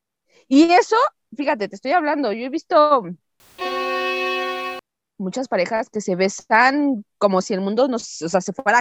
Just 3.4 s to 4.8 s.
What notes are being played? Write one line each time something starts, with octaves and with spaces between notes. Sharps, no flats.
C4 F#4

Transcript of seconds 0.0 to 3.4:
Y eso, fíjate, te estoy hablando, yo he visto